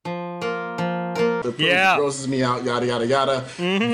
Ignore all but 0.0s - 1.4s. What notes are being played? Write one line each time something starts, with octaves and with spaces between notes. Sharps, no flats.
F3
A#3 F4 A#4
F3
A#3 F4 A#4